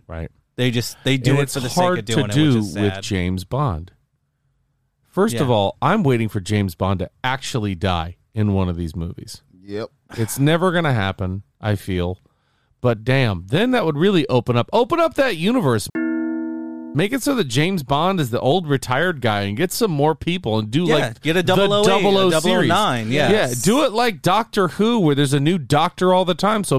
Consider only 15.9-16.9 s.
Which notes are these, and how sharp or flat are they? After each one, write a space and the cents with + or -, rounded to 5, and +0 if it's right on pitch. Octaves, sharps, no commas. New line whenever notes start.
B3 +0 E4 -35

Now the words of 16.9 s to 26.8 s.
Make it so that James Bond is the old retired guy and get some more people and do Yeah, like get a the 008, double a series. 009, yeah. Yeah, do it like Doctor Who where there's a new doctor all the time, so